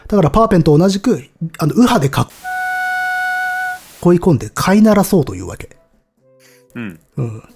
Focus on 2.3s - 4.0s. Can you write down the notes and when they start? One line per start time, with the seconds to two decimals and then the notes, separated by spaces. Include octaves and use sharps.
2.45 F#5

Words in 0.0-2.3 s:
だから、パーペンと同じく、あの、右派で囲い